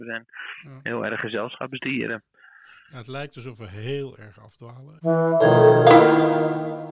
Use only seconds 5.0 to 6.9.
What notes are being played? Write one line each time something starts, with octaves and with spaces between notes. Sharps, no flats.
E3
B1 F2 A2 D#3
A#3 B3 E4 F4 F5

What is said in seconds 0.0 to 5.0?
We zijn Ja. heel erg gezelschapsdieren. Ja, het lijkt alsof we heel erg afdwalen.